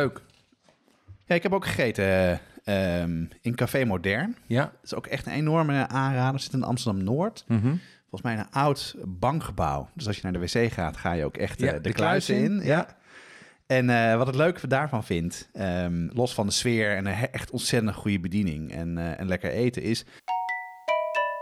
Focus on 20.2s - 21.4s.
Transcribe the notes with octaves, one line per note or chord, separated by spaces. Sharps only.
F#5 A#5
B6
D#5 E5 B5 D7
D5 B5 A6 E7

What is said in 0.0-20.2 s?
leuk. Ja, ik heb ook gegeten eh, ehm, in Café Modern. Ja. Dat is ook echt een enorme aanrader. Zit in Amsterdam-Noord. Mhm. Volgens mij een oud bankgebouw. Dus als je naar de wc gaat, ga je ook echt Ja, de, kluis in. in. Ja. En eh, wat het leuke daarvan vind, ehm, los van de sfeer en een echt ontzettend goede bediening en, eh, en lekker eten, is